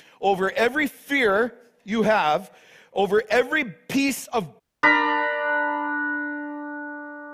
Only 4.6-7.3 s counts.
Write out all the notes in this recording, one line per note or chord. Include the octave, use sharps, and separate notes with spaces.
D4 A#4 A#5 B5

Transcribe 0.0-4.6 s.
Over every fear you have over every piece of